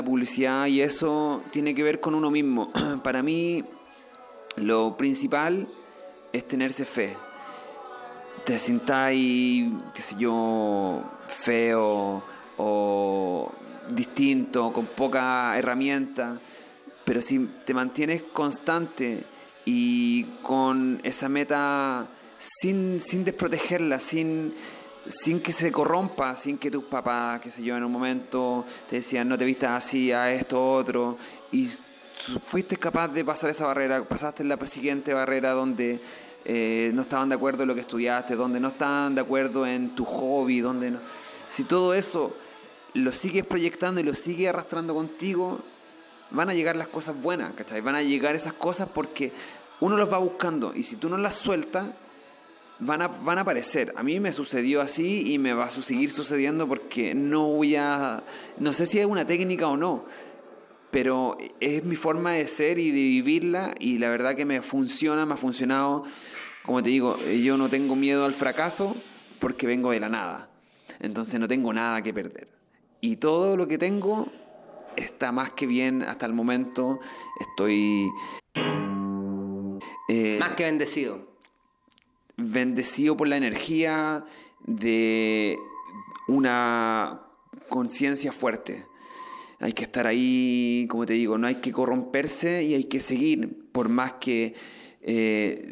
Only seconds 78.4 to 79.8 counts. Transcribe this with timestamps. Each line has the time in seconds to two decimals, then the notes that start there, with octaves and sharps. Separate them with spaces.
78.56 D3 D#3 B3 G#4
78.73 G2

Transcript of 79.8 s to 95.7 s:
Eh, más que bendecido. Bendecido por la energía de una conciencia fuerte. Hay que estar ahí, como te digo, no hay que corromperse y hay que seguir, por más que eh,